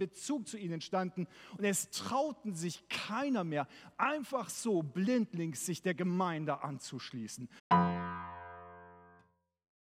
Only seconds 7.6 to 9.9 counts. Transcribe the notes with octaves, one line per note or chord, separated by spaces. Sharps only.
F2 B5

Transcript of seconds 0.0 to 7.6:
Bezug zu ihnen standen. Und es trauten sich keiner mehr, einfach so blindlings sich der Gemeinde anzuschließen.